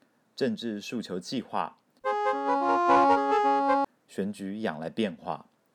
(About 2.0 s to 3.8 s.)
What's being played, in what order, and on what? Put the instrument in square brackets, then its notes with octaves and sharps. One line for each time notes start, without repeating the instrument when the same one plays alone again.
[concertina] G#4 C5
C5
C#4
B4
F4
A#4
C#4 B4
A#4
G#4
A4
C#4
C5